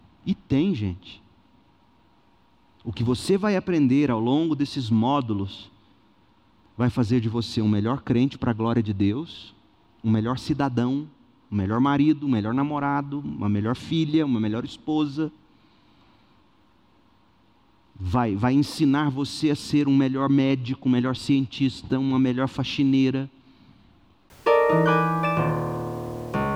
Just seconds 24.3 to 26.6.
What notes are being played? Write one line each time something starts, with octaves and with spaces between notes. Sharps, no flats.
C#4 A4 A#4 D5 D#5
E3 D#4
G#5 B5 D6 F#6 G6
D5 A6 E7
D#1 C4
C#2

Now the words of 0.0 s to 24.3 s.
E tem, gente. O que você vai aprender ao longo desses módulos vai fazer de você um melhor crente para a glória de Deus, um melhor cidadão, um melhor marido, um melhor namorado, uma melhor filha, uma melhor esposa. Vai, vai ensinar você a ser um melhor médico, um melhor cientista, uma melhor faxineira.